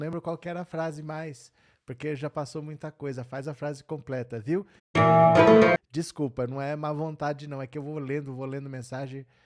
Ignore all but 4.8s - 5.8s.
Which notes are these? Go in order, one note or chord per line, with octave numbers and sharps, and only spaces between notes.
A#2 E3
F3 E4 B4
A3
F3